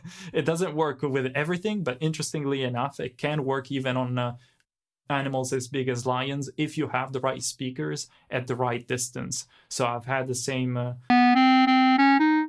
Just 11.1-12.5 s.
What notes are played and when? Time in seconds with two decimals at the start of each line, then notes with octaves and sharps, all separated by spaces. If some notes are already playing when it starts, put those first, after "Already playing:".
Already playing: B3
11.35 C4
11.67 C4
11.98 C#4
12.20 D#4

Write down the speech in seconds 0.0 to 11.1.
it doesn't work with everything, but interestingly enough, it can work even on uh, animals as big as lions if you have the right speakers at the right distance. So I've had the same uh,